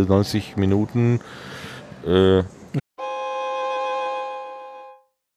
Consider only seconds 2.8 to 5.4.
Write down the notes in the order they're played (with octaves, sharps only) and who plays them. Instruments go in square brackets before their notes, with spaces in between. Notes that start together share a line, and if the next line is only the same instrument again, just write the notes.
[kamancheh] C5 G#5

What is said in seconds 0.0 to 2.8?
90 Minuten äh.